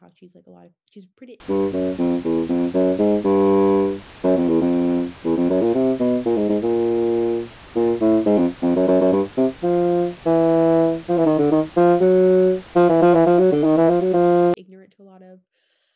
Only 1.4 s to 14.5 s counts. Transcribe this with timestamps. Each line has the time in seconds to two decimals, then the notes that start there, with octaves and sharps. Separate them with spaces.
1.49 G2
1.73 F#2
1.98 F2
2.24 E2
2.49 F2
2.74 F#2
2.99 G#2
3.24 G2
4.24 F#2
4.37 F2
4.49 E2
4.61 F2
5.24 E2
5.37 F2
5.50 F#2
5.61 A#2
5.74 C3
6.00 B2
6.25 A#2
6.37 G#2
6.49 G#2
6.63 A#2
7.76 A#2
8.01 A2
8.26 G#2
8.37 F2
8.62 F2
8.76 F#2
8.88 F#2
9.01 F#2
9.12 G2
9.37 C3
9.63 F3
10.26 E3
11.09 F3
11.17 E3
11.26 D#3
11.38 D3
11.52 D#3
11.77 F3
12.00 F#3
12.76 F3
12.89 E3
13.02 F3
13.14 E3
13.26 F3
13.38 F#3
13.52 D3
13.64 D#3
13.77 E3
13.89 F3
14.01 F#3
14.14 F3